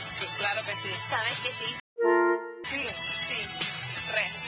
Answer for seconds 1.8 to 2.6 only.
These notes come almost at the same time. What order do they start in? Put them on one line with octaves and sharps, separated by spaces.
A#4 F4 A3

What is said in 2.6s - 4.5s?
Sí, sí. Re.